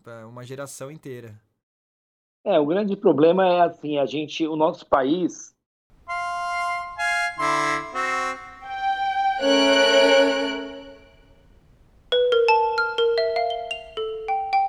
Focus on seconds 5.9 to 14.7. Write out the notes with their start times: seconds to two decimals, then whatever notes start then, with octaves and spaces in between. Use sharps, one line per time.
6.09 F5 C6
6.98 F5 G#5
7.39 D3 E4 C6
7.94 C4 F#4
8.65 G5
9.41 A3 C#4 A#4 C#5 F#6 D7
12.12 B4
12.32 A#4
12.48 A5
12.78 F6
12.98 A#4
13.18 E5
13.36 F5
13.50 G7
13.71 F7
13.97 A4
14.28 G5
14.53 G5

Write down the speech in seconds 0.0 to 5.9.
Pra uma geração inteira. É, o grande problema é assim, a gente, o nosso país,